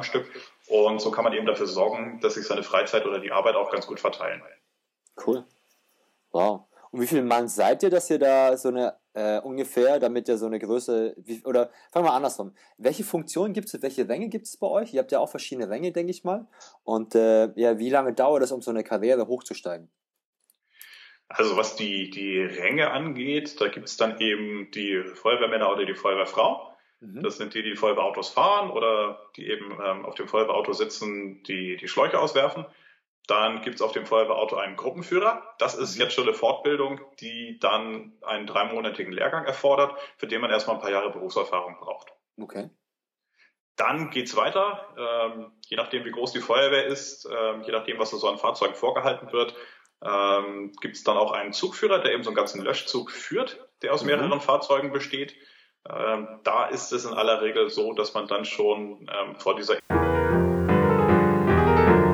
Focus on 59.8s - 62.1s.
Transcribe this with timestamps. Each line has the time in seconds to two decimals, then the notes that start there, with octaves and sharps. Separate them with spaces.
59.90 E2 C#3 E3 A#4
60.03 B4
60.15 A#4
60.30 F2 C3 F3
60.68 G2 D3 F3 B4
60.82 A#4
60.89 A4
60.99 G#4
61.08 G2 D3 F3
61.47 E2 B2 G4
61.57 G#4
61.67 A#4
61.77 A4
61.87 F#2 D3 F3 A#4